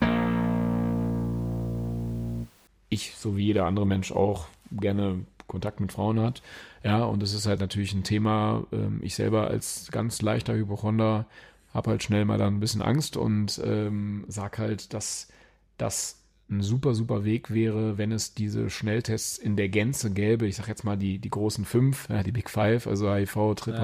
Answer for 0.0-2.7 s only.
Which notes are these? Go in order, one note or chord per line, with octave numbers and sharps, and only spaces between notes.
A#1 A#3